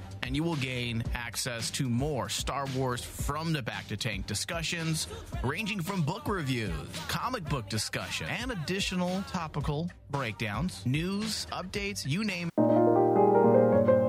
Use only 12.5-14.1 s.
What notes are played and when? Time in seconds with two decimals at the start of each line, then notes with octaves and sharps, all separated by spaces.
12.58 A#2 D#4
12.69 D#4
12.76 F4
12.87 A#3
12.96 G4
13.15 G3 G#4
13.35 A#4
13.44 A#2
13.54 C5
13.72 G2 C#5
13.88 C5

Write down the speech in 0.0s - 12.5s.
and you will gain access to more Star Wars from the Bacta Tank discussions, ranging from book reviews, comic book discussion, and additional topical breakdowns, news, updates, you name